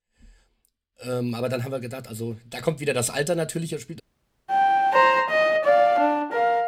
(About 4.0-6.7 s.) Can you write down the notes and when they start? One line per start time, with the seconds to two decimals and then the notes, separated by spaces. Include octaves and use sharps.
4.51 G5
4.93 C5 A#5
5.29 D#5
5.65 D5 F5
5.99 D4
6.32 A#4 F5